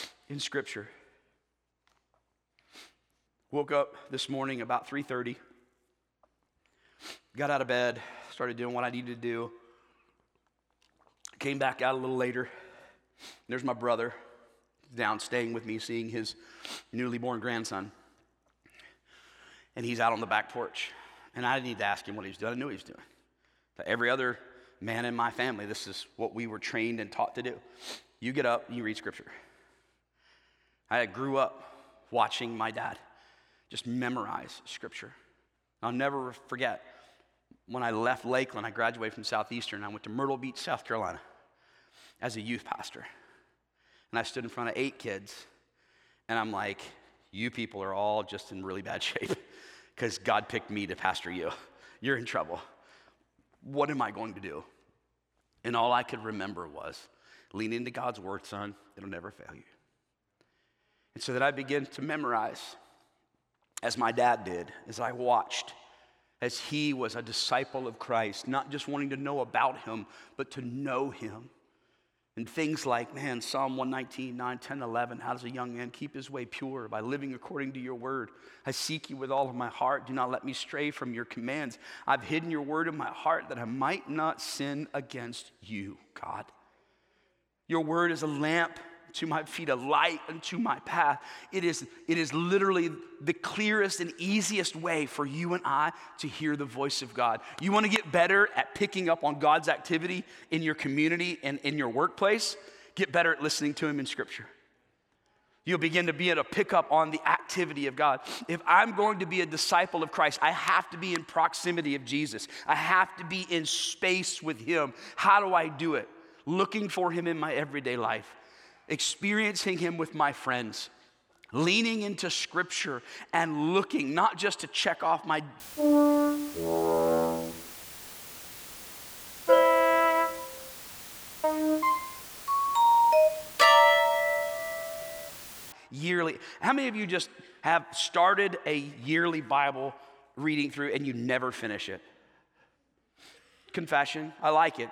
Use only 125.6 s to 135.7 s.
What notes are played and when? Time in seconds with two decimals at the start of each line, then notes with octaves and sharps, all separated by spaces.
125.80 D4
126.57 E2
129.49 E4 C5 D5
131.44 D#4
131.82 C6
132.48 C#6
132.75 A#5
133.12 D#5
133.60 D5 E5 A#5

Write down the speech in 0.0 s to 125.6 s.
in scripture. Woke up this morning about 3:30. Got out of bed, started doing what I needed to do. Came back out a little later. There's my brother down staying with me, seeing his newly born grandson. And he's out on the back porch. And I didn't need to ask him what he was doing. I knew he was doing. But every other man in my family, this is what we were trained and taught to do. You get up, you read scripture. I grew up watching my dad just memorize scripture. I'll never forget when I left Lakeland, I graduated from Southeastern. I went to Myrtle Beach, South Carolina as a youth pastor. And I stood in front of eight kids, and I'm like, you people are all just in really bad shape because God picked me to pastor you. You're in trouble. What am I going to do? And all I could remember was lean into God's word, son, it'll never fail you. And so that I began to memorize, as my dad did, as I watched, as he was a disciple of Christ, not just wanting to know about him, but to know him. And things like, man, Psalm 119, 9, 10, 11, how does a young man keep his way pure? By living according to your word. I seek you with all of my heart. Do not let me stray from your commands. I've hidden your word in my heart that I might not sin against you, God. Your word is a lamp to my feet, a light unto my path. It is, it is literally the clearest and easiest way for you and I to hear the voice of God. You want to get better at picking up on God's activity in your community and in your workplace? Get better at listening to Him in Scripture. You'll begin to be able to pick up on the activity of God. If I'm going to be a disciple of Christ, I have to be in proximity of Jesus. I have to be in space with Him. How do I do it? Looking for Him in my everyday life experiencing Him with my friends, leaning into Scripture and looking, not just to check off my